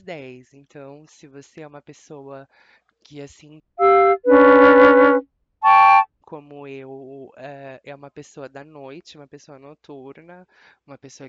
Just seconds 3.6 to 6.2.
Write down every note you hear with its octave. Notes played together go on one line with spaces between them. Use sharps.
G4 F5 E6
C#4 D4 B4
G5 A5 C#6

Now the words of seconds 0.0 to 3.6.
10. Então, se você é uma pessoa que, assim